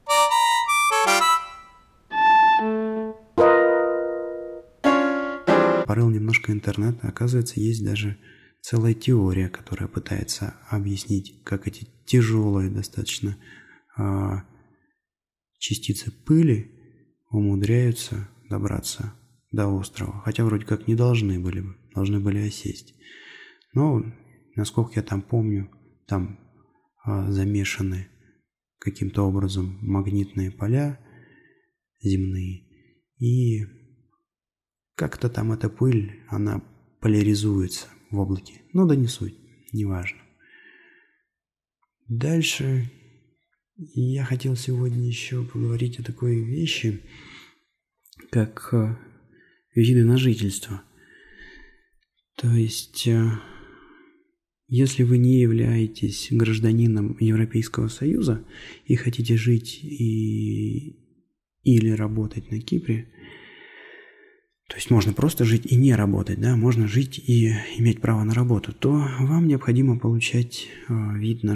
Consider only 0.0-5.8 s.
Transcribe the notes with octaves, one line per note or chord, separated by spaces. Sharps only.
D5 A#5
A#5 B5
D6
A4 C#5
G3 F4 G5
B5 E6
A5
A3
F4 A#4 B4 D#5
C#4 D4 F4 C#5
E3 F3 G3 C4 D4 G#4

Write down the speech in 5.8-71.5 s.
порыл немножко интернет, оказывается, есть даже целая теория, которая пытается объяснить, как эти тяжелые достаточно а, частицы пыли умудряются добраться до острова, хотя вроде как не должны были бы, должны были осесть. Но, насколько я там помню, там а, замешаны каким-то образом магнитные поля земные, и как-то там эта пыль, она поляризуется в облаке. Ну да не суть, неважно. Дальше я хотел сегодня еще поговорить о такой вещи, как э, виды на жительство. То есть, э, если вы не являетесь гражданином Европейского Союза и хотите жить и... или работать на Кипре, то есть можно просто жить и не работать, да, можно жить и иметь право на работу, то вам необходимо получать э, вид на